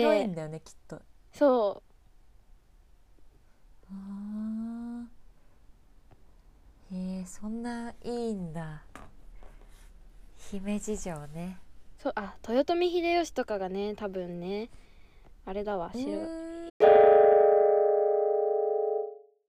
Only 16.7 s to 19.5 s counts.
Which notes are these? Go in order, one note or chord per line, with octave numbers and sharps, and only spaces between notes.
G#4 A4 D5 D#5 F5 G5